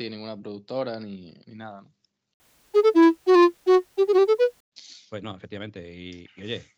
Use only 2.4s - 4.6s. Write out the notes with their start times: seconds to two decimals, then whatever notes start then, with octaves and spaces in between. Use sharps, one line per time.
2.75 G#4
2.84 A4
2.95 E4
3.27 F#4
3.35 F4
3.67 F#4
3.98 G4
4.08 G#4
4.14 F#4
4.18 G4
4.28 A4
4.39 B4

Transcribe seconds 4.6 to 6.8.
Pues no, efectivamente. y, oye,